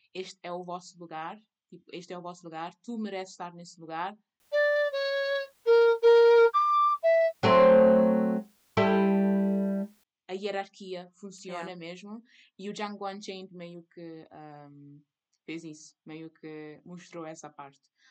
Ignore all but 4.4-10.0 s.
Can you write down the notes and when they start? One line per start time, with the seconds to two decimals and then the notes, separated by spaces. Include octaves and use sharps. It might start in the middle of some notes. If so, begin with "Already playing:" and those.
4.52 D5
4.92 C#5
5.66 A#4
6.02 A#4
6.53 D6
7.03 E5
7.43 F#3 A3 C4
8.77 G3 E4 A4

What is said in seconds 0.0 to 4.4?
este é o vosso lugar, tipo, este é o vosso lugar, tu mereces estar nesse lugar,